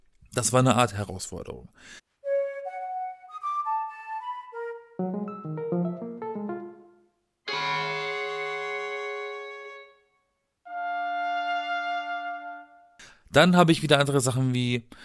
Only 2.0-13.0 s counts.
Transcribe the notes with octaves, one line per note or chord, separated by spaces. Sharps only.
C#5
F#5
F#5
D#6
D6
A5
A5
B5
A#4
F#3
G#3
E6
D#3
A#4
F3
E5
A#3
A4
G#3
F4
G#4 C#5 F#5 B5 C6
D4 F5